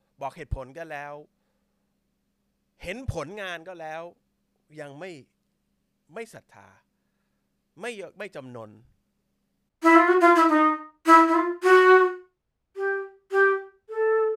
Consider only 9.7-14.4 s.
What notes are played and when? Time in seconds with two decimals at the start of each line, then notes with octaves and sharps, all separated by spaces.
9.83 E4
9.95 F4
10.08 F#4
10.21 F4
10.36 E4
10.49 D#4
11.06 E4
11.28 E4
11.34 F4
11.63 F#4
12.76 G4
13.32 G4
13.89 A4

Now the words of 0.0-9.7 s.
บอกเหตุผลก็แล้วเห็นผลงานก็แล้วยังไม่ไม่ศรัทธาไม่ไม่จำนน